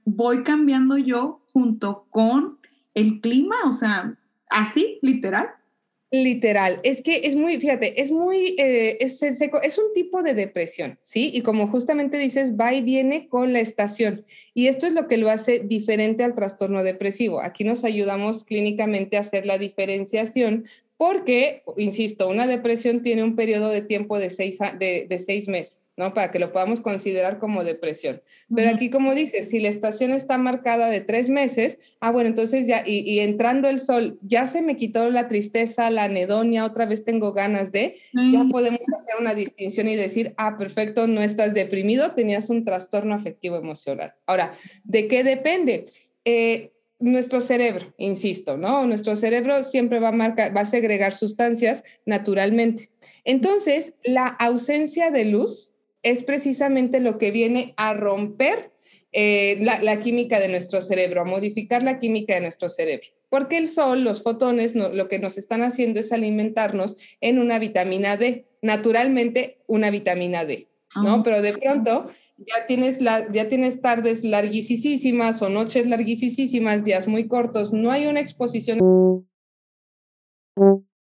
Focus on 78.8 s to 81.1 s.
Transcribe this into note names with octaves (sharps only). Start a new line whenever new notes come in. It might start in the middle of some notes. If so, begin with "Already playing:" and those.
Already playing: F#3
G3